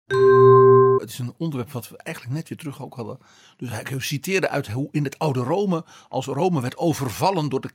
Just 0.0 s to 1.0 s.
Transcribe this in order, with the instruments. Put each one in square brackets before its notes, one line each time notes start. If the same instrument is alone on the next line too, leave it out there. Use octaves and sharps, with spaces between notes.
[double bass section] B2 [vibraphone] G4 C6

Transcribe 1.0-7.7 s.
Het is een onderwerp wat we eigenlijk net weer terug ook hadden. Dus hij citeerde uit hoe in het oude Rome, als Rome werd overvallen door de